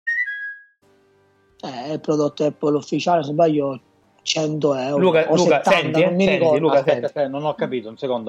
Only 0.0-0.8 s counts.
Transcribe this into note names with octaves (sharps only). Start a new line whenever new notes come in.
A#6
B6
G#6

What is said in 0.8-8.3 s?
Eh, il prodotto Apple ufficiale, se sbaglio, 100 euro. Luca- o Luca, 70, senti, eh, non mi senti, ricordo. Luca, aspetta, aspetta, non ho capito un secondo.